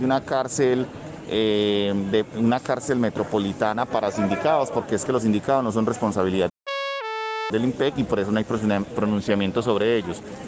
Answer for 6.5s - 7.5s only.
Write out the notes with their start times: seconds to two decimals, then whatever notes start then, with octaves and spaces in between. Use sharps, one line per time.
6.67 C#5
7.01 A4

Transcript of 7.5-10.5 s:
del IMPEC y por eso no hay pronunciamiento sobre ellos.